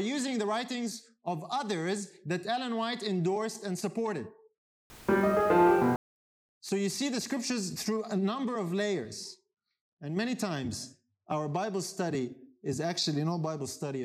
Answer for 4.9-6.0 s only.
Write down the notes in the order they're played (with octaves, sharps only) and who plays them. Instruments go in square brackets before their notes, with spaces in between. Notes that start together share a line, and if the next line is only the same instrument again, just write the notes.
[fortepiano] G3
D#5
G#4
F3
G4
B2